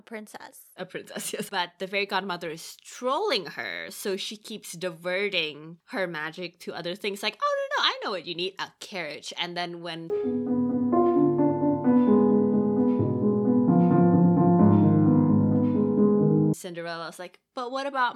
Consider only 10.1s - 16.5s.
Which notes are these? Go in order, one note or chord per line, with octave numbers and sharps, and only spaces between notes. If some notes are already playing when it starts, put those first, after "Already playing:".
Already playing: G#4
B3
B3
B3
F4
D3
D4
D4
B3
G#3
G#3
G#3
B3
B2
G#3
B3
F3
F3
F3
F3
G#2
D#3
B3
G#2
B3
G#3
G#3
D#3